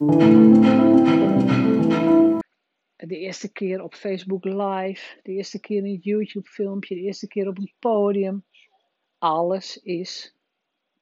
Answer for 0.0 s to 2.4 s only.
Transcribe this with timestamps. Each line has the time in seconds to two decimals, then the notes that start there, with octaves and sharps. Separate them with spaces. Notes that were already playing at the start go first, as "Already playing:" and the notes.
Already playing: D3
0.09 E3
0.22 A2
0.36 A2
0.51 C4
0.65 C4
0.79 E4
0.93 C4
1.07 E3
1.22 G3
1.35 C3
1.50 C3
1.64 A3
1.79 E3
1.92 E4
2.07 E4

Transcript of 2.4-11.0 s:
de eerste keer op Facebook Live, de eerste keer in een YouTube filmpje, de eerste keer op een podium. Alles is